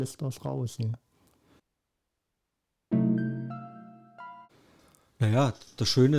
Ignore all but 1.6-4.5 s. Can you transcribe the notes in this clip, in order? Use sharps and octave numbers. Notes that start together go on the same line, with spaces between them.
C3 F#3 A3 D#4 E4
G6
F5 E6
F5 B5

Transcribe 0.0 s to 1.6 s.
lässt das raus? Ja?